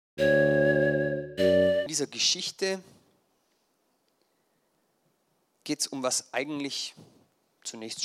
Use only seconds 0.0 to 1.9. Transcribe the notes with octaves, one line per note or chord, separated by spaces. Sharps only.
D2 C#5
F#2 D5